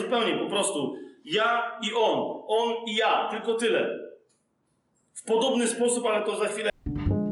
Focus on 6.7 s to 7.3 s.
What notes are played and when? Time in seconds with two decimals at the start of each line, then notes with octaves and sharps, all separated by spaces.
6.86 B2 D3
6.95 G2
7.06 G2 F3 G#3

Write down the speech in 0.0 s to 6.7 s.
zupełnie, po prostu. Ja i On. On i ja. Tylko tyle. W podobny sposób, ale to za chwilę,